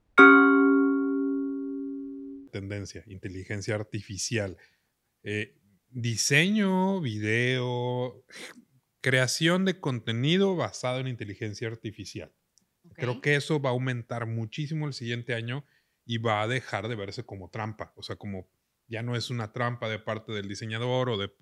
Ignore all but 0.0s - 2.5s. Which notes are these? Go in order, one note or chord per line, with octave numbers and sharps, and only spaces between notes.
C#4 G4 C#6 F6 C#7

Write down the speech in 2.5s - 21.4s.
tendencia, inteligencia artificial. Eh, diseño, video, creación de contenido basado en inteligencia artificial. Creo que eso va a aumentar muchísimo el siguiente año y va a dejar de verse como trampa. O sea, como ya no es una trampa de parte del diseñador o de,